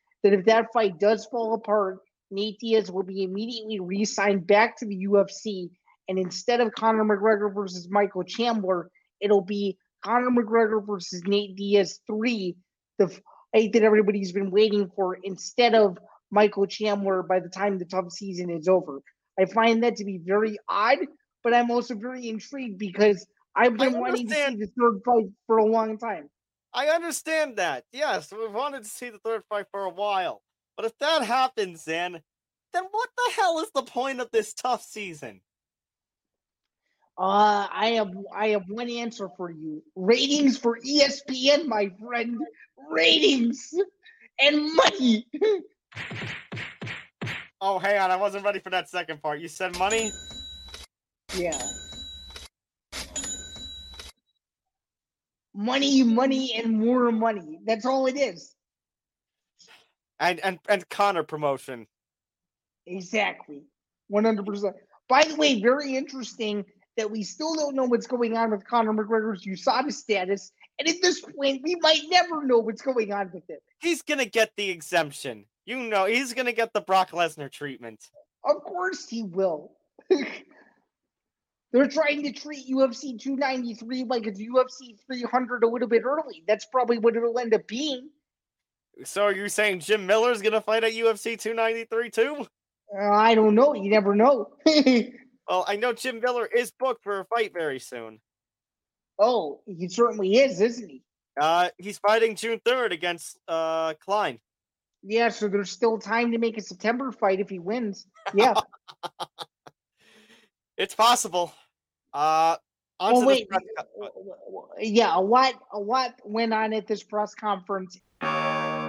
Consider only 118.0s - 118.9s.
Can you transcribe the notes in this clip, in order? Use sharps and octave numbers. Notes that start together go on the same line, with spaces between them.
D#2 C#5 D6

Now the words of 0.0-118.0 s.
that if that fight does fall apart, Nate Diaz will be immediately re signed back to the UFC. And instead of Conor McGregor versus Michael Chandler, it'll be Conor McGregor versus Nate Diaz 3, the fight that everybody's been waiting for, instead of Michael Chandler by the time the TUF season is over. I find that to be very odd, but I'm also very intrigued because I've been wanting to see the third fight for a long time. I understand that. Yes, we've wanted to see the third fight for a while. But if that happens, then then what the hell is the point of this TUF season? Uh, I have I have one answer for you. Ratings for ESPN, my friend. Ratings and money. Oh, hang on, I wasn't ready for that second part. You said money? Yeah. Money, money, and more money. That's all it is. And and and Conor promotion. Exactly. 100%. By the way, very interesting that we still don't know what's going on with Conor McGregor's USADA status. And at this point, we might never know what's going on with it. He's gonna get the exemption. You know, he's gonna get the Brock Lesnar treatment. Of course he will. They're trying to treat UFC 293 like it's UFC 300 a little bit early. That's probably what it'll end up being. So are you saying Jim Miller's gonna fight at UFC 293 too? Uh, I don't know. You never know. Well, I know Jim Miller is booked for a fight very soon. oh, he certainly is, isn't he? Uh, he's fighting June 3rd against uh Klein. Yeah, so there's still time to make a September fight if he wins. Yeah. It's possible. Uh, on oh to this wait, press yeah, a lot, a lot went on at this press conference.